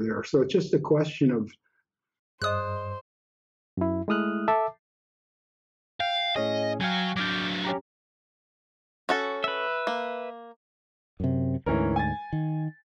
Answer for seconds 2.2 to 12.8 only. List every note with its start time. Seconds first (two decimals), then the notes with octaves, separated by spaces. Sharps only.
2.42 G2 G#4 C5 D5 D#5 D#6 F#6
3.77 F#2 E4
4.08 G#3 A3 E4 D#6 F6 F#6
4.48 A4 E5 A5 D6
6.00 F5 G5
6.36 A2 C#4 G#4 D#5
6.80 F#3 F5 G5 G#5
7.16 F#3 D4 D6 F6 G6
7.65 C#4 G4 A#5
9.09 C#4 F#4 A4
9.44 B4 E5
9.87 A#3
11.20 F#2 C3
11.66 D2 G#2 E3 C#4 A#4
11.96 G#5 A6
12.33 D#3